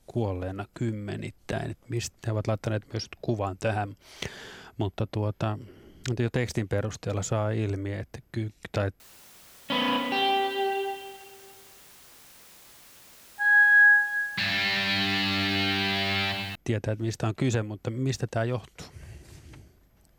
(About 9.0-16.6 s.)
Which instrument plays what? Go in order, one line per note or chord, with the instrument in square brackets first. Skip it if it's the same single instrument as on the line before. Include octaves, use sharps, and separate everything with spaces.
[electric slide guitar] B3 C#4
G4
[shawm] G#5
[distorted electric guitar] G2 G3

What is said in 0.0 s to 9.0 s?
kuolleena kymmenittäin. Et Mistä he ovat laittaneet myös kuvan tähän, mutta tuota, jo tekstin perusteella saa ilmi, että ky- tai